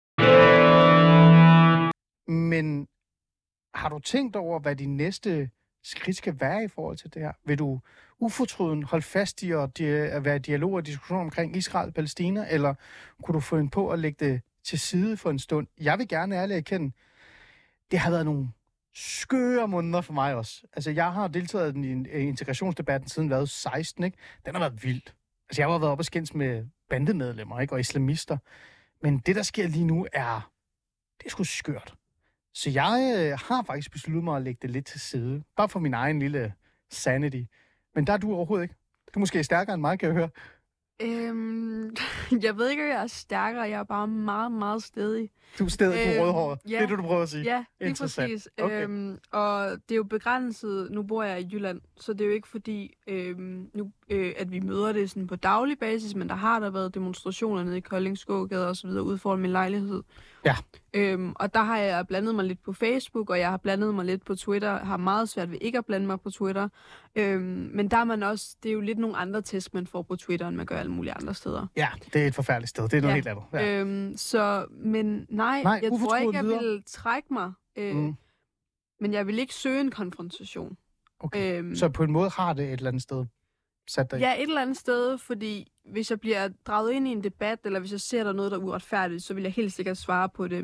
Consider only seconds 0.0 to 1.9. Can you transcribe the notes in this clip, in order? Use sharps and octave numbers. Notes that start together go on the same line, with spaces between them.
D3 E3 B3 C5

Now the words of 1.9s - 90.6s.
men har du tænkt over, hvad de næste skridt skal være i forhold til det her? Vil du ufortrøden holde fast i at, at være i dialog og diskussion omkring Israel og Palæstina, eller kunne du få en på at lægge det til side for en stund? Jeg vil gerne ærligt erkende, det har været nogle skøre måneder for mig også. Altså, jeg har deltaget i integrationsdebatten siden været 16, ikke? Den har været vildt. Altså, jeg har været op og skændes med bandemedlemmer, ikke? Og islamister. Men det, der sker lige nu, er... Det er sgu skørt. Så jeg øh, har faktisk besluttet mig at lægge det lidt til side. Bare for min egen lille sanity. Men der er du overhovedet ikke. Du er måske stærkere end mig, kan jeg høre. Øhm, jeg ved ikke, om jeg er stærkere. Jeg er bare meget, meget stedig. Du er stedig øhm, på rødhåret. Ja, det er det, du prøver at sige. Ja, lige præcis. Okay. Øhm, og det er jo begrænset. Nu bor jeg i Jylland, så det er jo ikke fordi, øhm, nu, øh, at vi møder det sådan på daglig basis, men der har der været demonstrationer nede i Kolding, Skågade og så videre ud foran min lejlighed. Ja. Øhm, og der har jeg blandet mig lidt på Facebook, og jeg har blandet mig lidt på Twitter. har meget svært ved ikke at blande mig på Twitter. Øhm, men der er man også, det er jo lidt nogle andre test, man får på Twitter, end man gør alle mulige andre steder. Ja, det er et forfærdeligt sted. Det er noget ja. helt andet. Ja. Øhm, så, men nej, nej jeg tror ikke, jeg vil trække mig. Øh, mm. Men jeg vil ikke søge en konfrontation. Okay. Øhm, så på en måde har det et eller andet sted sat dig Ja, et eller andet sted, fordi hvis jeg bliver draget ind i en debat, eller hvis jeg ser der noget, der er uretfærdigt, så vil jeg helt sikkert svare på det.